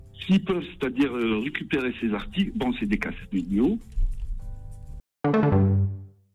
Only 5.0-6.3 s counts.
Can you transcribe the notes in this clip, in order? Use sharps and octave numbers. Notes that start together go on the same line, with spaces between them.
D3
A3
D3
G2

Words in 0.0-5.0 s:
s'ils peuvent, c'est-à-dire euh, récupérer ces articles. Bon, c'est des cassettes vidéo